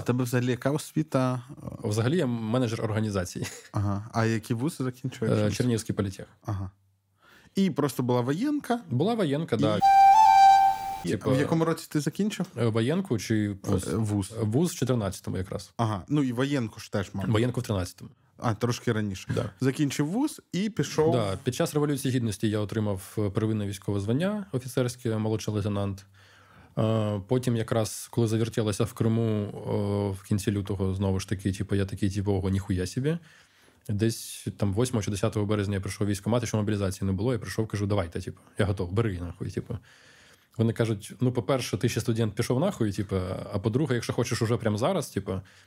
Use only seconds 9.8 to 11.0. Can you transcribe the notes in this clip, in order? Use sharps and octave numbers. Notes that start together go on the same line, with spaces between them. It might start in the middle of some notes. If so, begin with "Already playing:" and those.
G5
A5
G5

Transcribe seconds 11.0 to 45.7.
Типу, в якому році ти закінчив? Е, воєнку чи вуз? Вуз. Вуз в 14-му якраз. Ага. Ну і воєнку ж теж, мабуть. Воєнку в 13-му. А, трошки раніше. Да. Закінчив вуз і пішов. Да. Під час Революції Гідності я отримав е, первинне військове звання офіцерське, молодший лейтенант. Е, потім, якраз, коли завертілася в Криму в кінці лютого, знову ж таки, типу, я такий, типу, ого, ніхуя собі. Десь там 8 чи 10 березня я прийшов військомат, що мобілізації не було. Я прийшов, кажу, давайте, типу, я готов, бери нахуй. Типу. Вони кажуть: ну, по-перше, ти ще студент пішов нахуй, типу, а по-друге, якщо хочеш уже прямо зараз, типу,